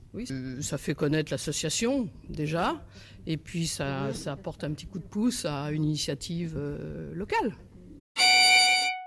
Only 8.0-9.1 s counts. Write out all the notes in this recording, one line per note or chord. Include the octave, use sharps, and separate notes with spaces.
F#5 D7